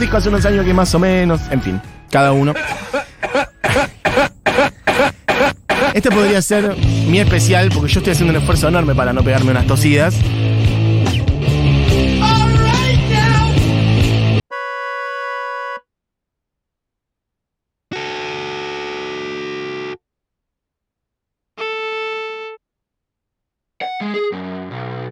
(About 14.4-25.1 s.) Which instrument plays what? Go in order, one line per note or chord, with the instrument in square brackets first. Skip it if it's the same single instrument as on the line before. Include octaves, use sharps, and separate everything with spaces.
[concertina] B4 C#5 B5
[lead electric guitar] F#4 A4
[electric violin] A4
[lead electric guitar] F#5
G#3
G#4
F#2
B1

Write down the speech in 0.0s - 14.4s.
disco hace unos años que más o menos, en fin, cada uno. Este podría ser mi especial porque yo estoy haciendo un esfuerzo enorme para no pegarme unas tosidas.